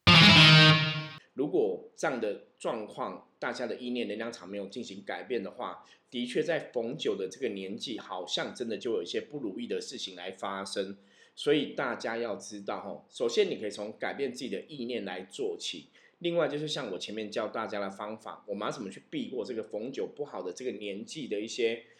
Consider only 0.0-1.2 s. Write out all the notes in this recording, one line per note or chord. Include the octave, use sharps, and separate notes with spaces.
F3
E3
G#3
E4
D#3